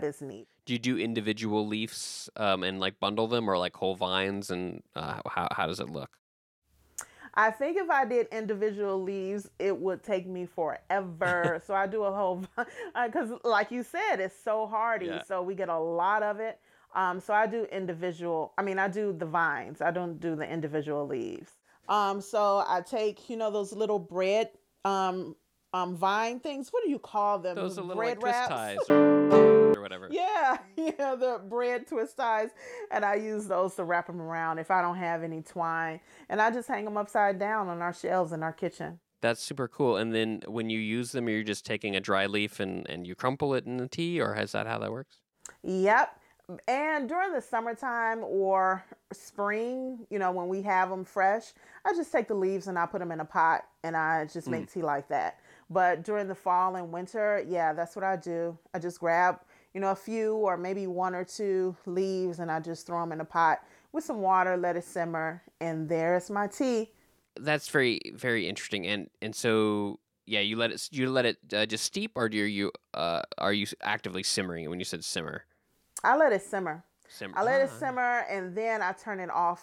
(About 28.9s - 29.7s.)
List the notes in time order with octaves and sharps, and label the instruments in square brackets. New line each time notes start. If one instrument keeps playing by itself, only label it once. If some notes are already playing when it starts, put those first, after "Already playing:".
Already playing: [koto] D3 G3 C4 G4 [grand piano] D4
[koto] D3 G3 C4 G4 [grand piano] A3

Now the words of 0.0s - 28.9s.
as neat do you do individual leaves um, and like bundle them or like whole vines and uh, how, how does it look I think if I did individual leaves, it would take me forever. so I do a whole, because like you said, it's so hardy. Yeah. So we get a lot of it. Um, so I do individual, I mean, I do the vines. I don't do the individual leaves. Um, so I take, you know, those little bread um, um vine things. What do you call them? Those are little bread like, twist ties